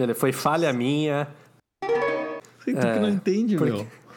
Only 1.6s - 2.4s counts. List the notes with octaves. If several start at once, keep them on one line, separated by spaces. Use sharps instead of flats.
G4
A#4
B3
C#5
D#4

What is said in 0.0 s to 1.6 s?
Foi falha minha.